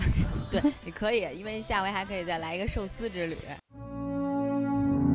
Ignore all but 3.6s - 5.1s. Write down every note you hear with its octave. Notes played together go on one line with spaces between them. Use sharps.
A#1 A#2 C#4
F#1 E2 C#3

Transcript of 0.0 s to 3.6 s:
对，你可以，因为下回还可以再来一个寿司之旅。